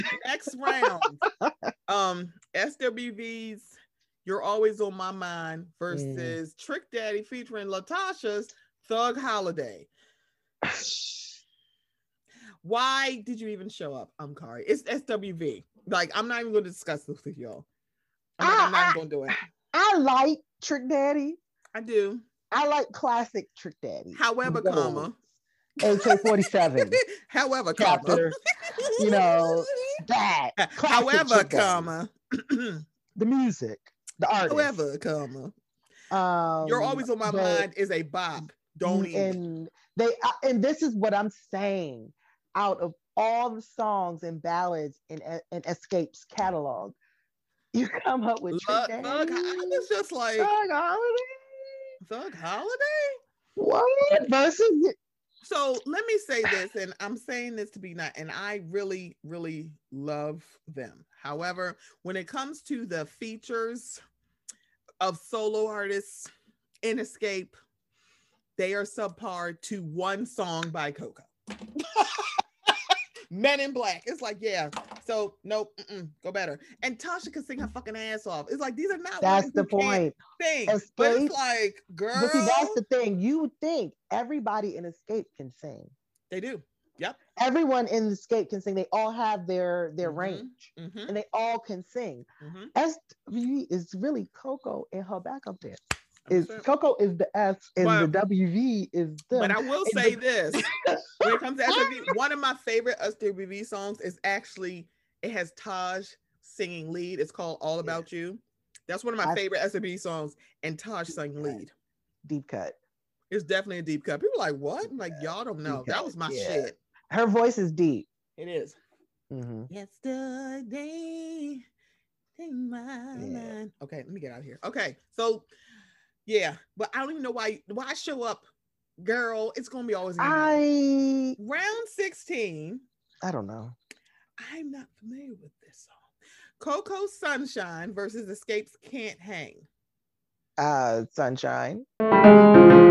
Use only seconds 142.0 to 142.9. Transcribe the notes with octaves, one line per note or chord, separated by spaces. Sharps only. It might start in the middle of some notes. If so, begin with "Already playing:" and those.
Already playing: A3
G3
G#3
F3
F3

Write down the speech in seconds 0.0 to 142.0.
next round, um, SWV's "You're Always on My Mind" versus Trick Daddy featuring LaTocha's "Thug Holiday." Why did you even show up? I'm sorry. It's SWV. Like, I'm not even going to discuss this with y'all. I'm, like, I'm not Ah, going to do it. I like Trick Daddy. I do. I like classic Trick Daddy. However, comma. AK 47. However, comma. Chapter, you know, that. However, comma. The music, the artist. However, comma. um, You're always on my but- mind is a bop. Don't even. and they uh, and this is what I'm saying. Out of all the songs and ballads in in Xscape's catalog, you come up with Thug, Thug, Daddy, I was just like Thug Holiday. Thug Holiday. What versus? So let me say this, and I'm saying this to be not, and I really, really love them. However, when it comes to the features of solo artists in Xscape, they are subpar to one song by Coko. Men in Black. It's like, yeah. So nope, go better. And Tasha can sing her fucking ass off. It's like these are not That's the point. Sing, but it's like, girl, But see, that's the thing. You would think everybody in Xscape can sing. they do. Yep. Everyone in the Xscape can sing. They all have their their Mhm. range, hmm and they all can sing. hmm SWV is really Coko and her backup dance. Is. Coko is the S and But- the WV is the. But I will say the- this: when it comes to SWV, one of my favorite SWV songs is actually it has Taj singing lead. It's called "All About You." That's one of my I- favorite SWV songs, and Taj sang lead. deep cut. It's definitely a deep cut. People are like, "What?" I'm like, y'all don't know. That was my yeah. shit. Her voice is deep. It is. Mm-hmm. Yesterday, take my Yeah. mind. Okay, let me get out of here. Okay, so yeah, but I don't even know why why I show up, girl. It's gonna be always I round 16. I don't know. I'm not familiar with this song. Coko Sunshine versus Xscape's Can't Hang. Uh, Sunshine.